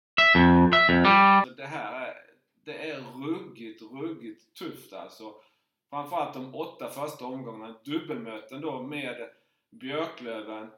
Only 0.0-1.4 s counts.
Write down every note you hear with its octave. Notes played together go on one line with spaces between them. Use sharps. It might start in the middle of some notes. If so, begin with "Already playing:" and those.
E5
F2
E5
F2
G3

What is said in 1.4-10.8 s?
det här är, det är ruggigt, ruggigt tufft alltså. Framförallt de åtta första omgångarna. Dubbelmöten då med Björklöven,